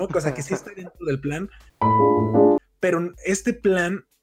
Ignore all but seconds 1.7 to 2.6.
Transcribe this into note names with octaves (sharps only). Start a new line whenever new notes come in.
A2 B5
G#3 D4 F4
A2
G#3 D4 F4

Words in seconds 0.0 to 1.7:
O sea, que sí está dentro del plan,